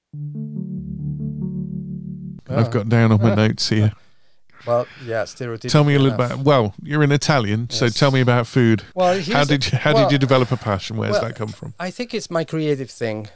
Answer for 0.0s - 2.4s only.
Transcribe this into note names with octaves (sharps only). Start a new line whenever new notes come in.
D3
A3
F#3
D2
D3
A3
F#3